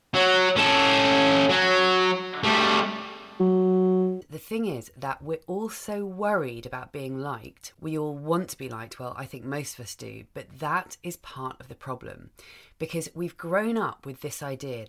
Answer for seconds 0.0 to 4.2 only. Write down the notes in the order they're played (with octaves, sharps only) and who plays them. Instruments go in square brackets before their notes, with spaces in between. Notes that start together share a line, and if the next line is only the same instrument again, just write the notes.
[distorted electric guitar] F#3
C#4 A4
F#3
G3 A3
[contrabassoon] F#3